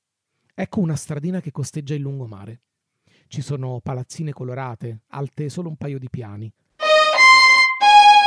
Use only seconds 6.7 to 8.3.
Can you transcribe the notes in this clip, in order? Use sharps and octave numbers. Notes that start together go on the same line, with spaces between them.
D#5
C6
G#5